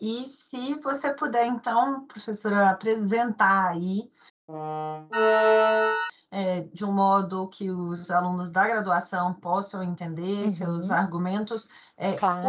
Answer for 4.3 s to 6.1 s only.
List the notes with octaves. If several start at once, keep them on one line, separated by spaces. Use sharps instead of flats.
D#3
A3 A4 A#5 E6 F#6